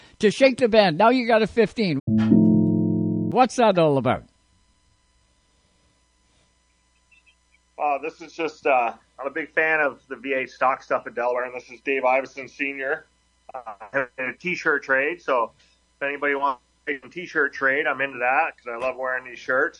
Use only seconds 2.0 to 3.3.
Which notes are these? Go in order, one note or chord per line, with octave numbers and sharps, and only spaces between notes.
A2
F3 A3 D#4
A2